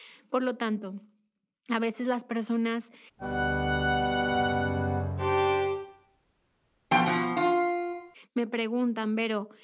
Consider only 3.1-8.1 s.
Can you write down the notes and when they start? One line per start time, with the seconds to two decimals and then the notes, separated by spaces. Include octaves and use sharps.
3.21 D2 B2 G3 F#5
4.25 F#2 C#3
5.18 D4 G4 C5
6.91 B2 F3 G5
7.06 B2 F3
7.37 F4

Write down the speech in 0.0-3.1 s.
Por lo tanto, a veces las personas